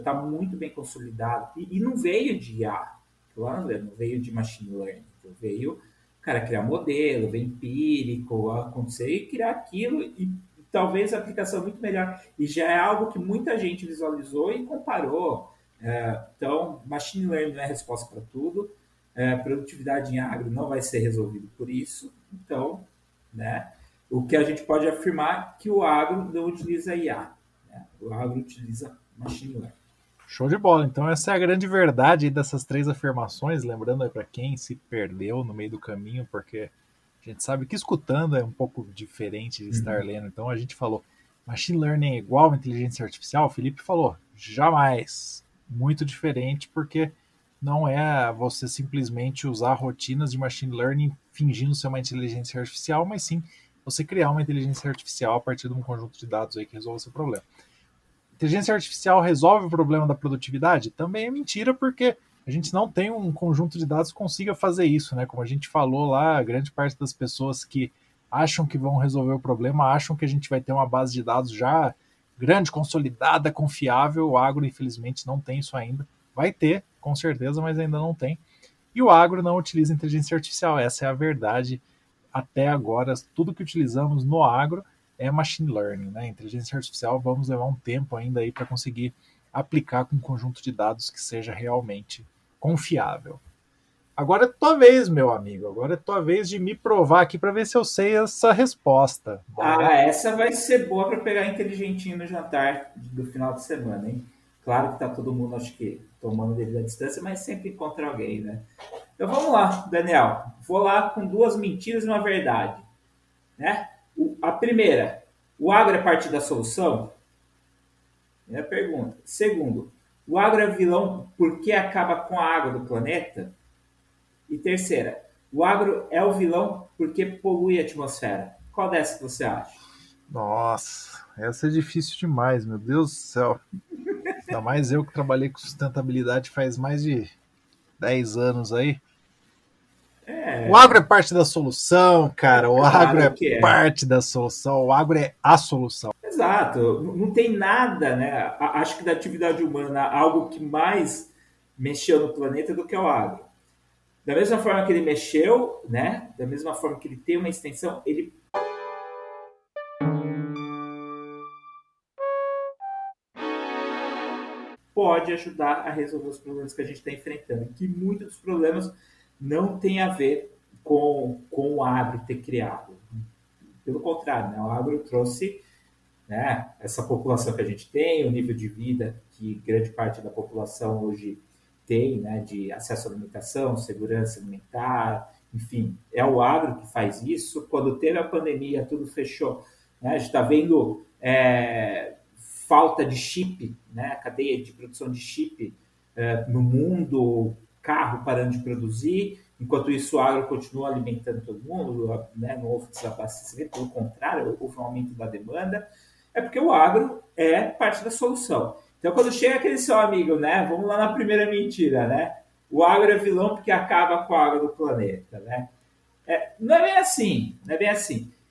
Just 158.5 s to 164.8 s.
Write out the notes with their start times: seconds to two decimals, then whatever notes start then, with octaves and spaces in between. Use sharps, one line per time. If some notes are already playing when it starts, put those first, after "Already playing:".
158.54 G#4 A4 B4 D5 G5
159.76 D5
160.00 D3 D#3 C#4
160.56 D6
162.20 C#5
162.81 G5
163.37 B3 C#4 D#4 F#4 A4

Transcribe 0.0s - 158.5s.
está muito bem consolidado. E, e, não veio de IA, claro, não veio de machine learning, então veio, cara, criar modelo, veio empírico, acontecer e criar aquilo e talvez a aplicação muito melhor. E já é algo que muita gente visualizou e comparou. É, então, machine learning não é resposta para tudo. É, produtividade em agro não vai ser resolvido por isso. Então, né, o que a gente pode afirmar é que o agro não utiliza IA. Né? O agro utiliza machine learning. Show de bola. Então, essa é a grande verdade dessas três afirmações. Lembrando para quem se perdeu no meio do caminho, porque a gente sabe que escutando é um pouco diferente de estar uhum. lendo. Então, a gente falou: machine learning é igual a inteligência artificial? O Felipe falou: jamais. Muito diferente, porque não é você simplesmente usar rotinas de machine learning fingindo ser uma inteligência artificial, mas sim você criar uma inteligência artificial a partir de um conjunto de dados aí que resolve o seu problema. Inteligência artificial resolve o problema da produtividade? Também é mentira, porque a gente não tem um conjunto de dados que consiga fazer isso, né? Como a gente falou lá, grande parte das pessoas que acham que vão resolver o problema acham que a gente vai ter uma base de dados já grande, consolidada, confiável. O agro, infelizmente, não tem isso ainda. Vai ter, com certeza, mas ainda não tem. E o agro não utiliza inteligência artificial, essa é a verdade até agora, tudo que utilizamos no agro é machine learning, né? Inteligência artificial, vamos levar um tempo ainda aí para conseguir aplicar com um conjunto de dados que seja realmente confiável. Agora é tua vez, meu amigo. Agora é tua vez de me provar aqui para ver se eu sei essa resposta. Ah, essa vai ser boa para pegar inteligentinho no jantar do final de semana, hein? Claro que tá todo mundo, acho que, tomando devido à distância, mas sempre encontra alguém, né? Então vamos lá, Daniel. Vou lá com duas mentiras e uma verdade. Né? O, a primeira, o agro é parte da solução? Primeira pergunta. Segundo, o agro é vilão porque acaba com a água do planeta? E terceira, o agro é o vilão porque polui a atmosfera. Qual dessa que você acha? Nossa, essa é difícil demais, meu Deus do céu. Ainda mais eu que trabalhei com sustentabilidade faz mais de 10 anos aí. É... O agro é parte da solução, cara. O claro agro é, é, parte da solução. O agro é a solução. Exato. Não tem nada, né? Acho que da atividade humana, algo que mais mexeu no planeta do que o agro. Da mesma forma que ele mexeu, né? Da mesma forma que ele tem uma extensão, ele